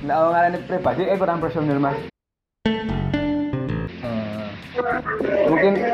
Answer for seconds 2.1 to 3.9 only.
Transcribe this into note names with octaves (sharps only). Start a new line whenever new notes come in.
A3
F#1
D4
C3
A1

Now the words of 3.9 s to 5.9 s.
Hmm. Mungkin